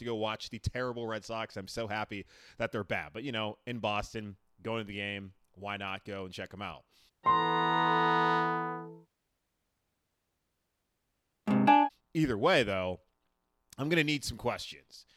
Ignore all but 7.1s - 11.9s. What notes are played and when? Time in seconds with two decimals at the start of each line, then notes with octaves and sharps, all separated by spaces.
7.26 E3 B3 A4 A#5 C6
11.47 G#2 C3
11.67 D4 G#5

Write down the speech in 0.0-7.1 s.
to go watch the terrible Red Sox. I'm so happy that they're bad. But, you know, in Boston, going to the game, why not go and check them out?